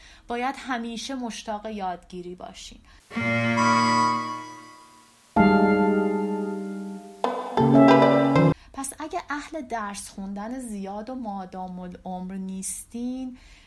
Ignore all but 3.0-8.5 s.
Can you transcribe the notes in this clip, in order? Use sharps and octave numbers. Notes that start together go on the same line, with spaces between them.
A#2 A#3
D#3 B5 C#6
G3 G#3 D#4 F5 A5
B3
C#3 A#3 G4 A4
C#4 E5
G4 B4
D5
D#3 F3 C5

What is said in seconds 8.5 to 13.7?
پس اگه اهل درس خوندن زیاد و مادام العمر نیستین